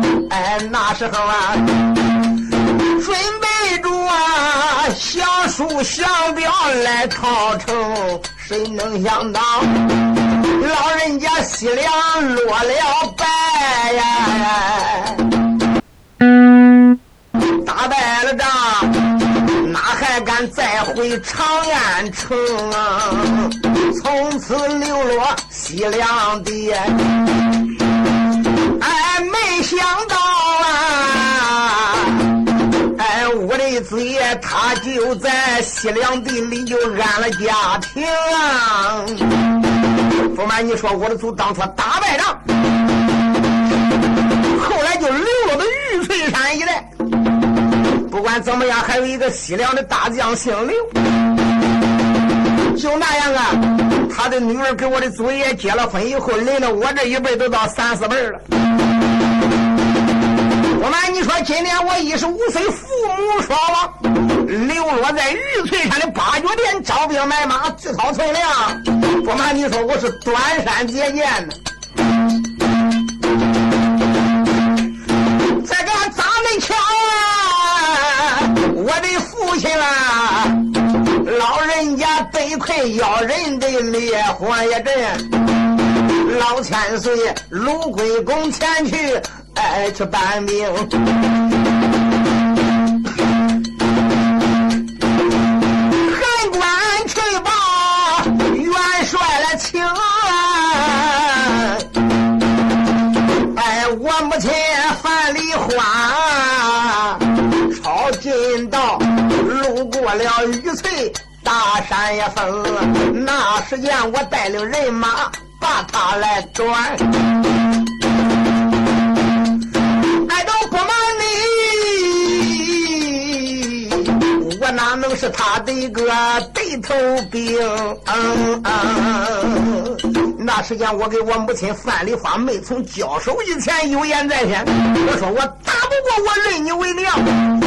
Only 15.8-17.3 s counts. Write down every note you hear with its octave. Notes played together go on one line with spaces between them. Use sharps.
B3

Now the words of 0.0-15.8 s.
哎那时候啊，准备。着啊，降书降表来讨城，谁能想到老人家西凉落了败呀？